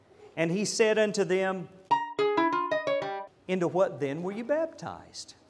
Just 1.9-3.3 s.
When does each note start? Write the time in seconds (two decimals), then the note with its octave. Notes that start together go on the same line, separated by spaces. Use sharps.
1.91 A#5
2.19 G#4
2.37 E4
2.53 F4
2.71 D#5
2.87 C#5
3.02 G3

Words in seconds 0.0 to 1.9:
And he said unto them,